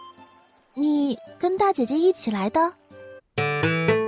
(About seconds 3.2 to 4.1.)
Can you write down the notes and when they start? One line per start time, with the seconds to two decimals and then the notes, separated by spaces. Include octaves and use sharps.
3.38 D3
3.63 E3
3.88 A3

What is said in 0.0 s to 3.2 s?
你跟大姐姐一起来的？